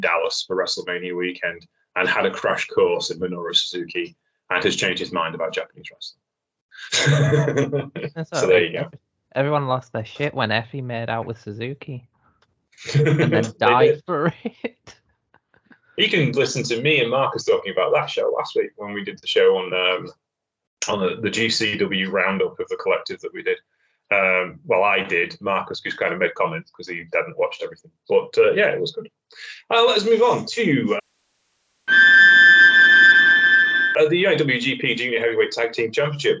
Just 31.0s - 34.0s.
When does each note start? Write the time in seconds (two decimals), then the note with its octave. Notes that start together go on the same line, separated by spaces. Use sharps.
31.89 G6 A6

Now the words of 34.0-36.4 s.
uh, the IWGP Junior Heavyweight Tag Team Championship.